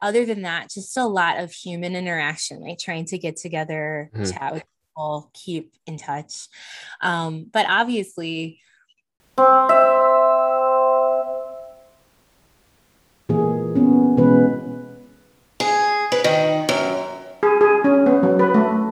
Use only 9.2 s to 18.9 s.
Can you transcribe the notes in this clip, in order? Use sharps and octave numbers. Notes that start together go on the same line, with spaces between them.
C4
E5
A#2 E3 A#3 G#4
B3 C#4
B2 E3 G#3 B3 C#4 B4
G#4
B4
D#3
F#2
G#4
G#4
C#4
B3
F#3
B4
A3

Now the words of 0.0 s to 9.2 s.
Other than that just a lot of human interaction like trying to get together mm-hmm. chat with people keep in touch. Um but obviously